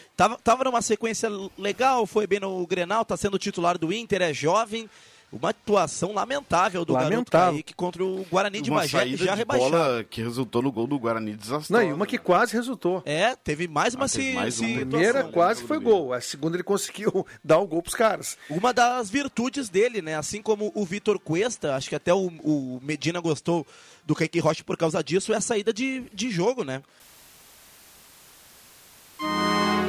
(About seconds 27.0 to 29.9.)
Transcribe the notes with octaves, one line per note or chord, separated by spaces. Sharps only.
F2 G#3 D#4 F#4 C6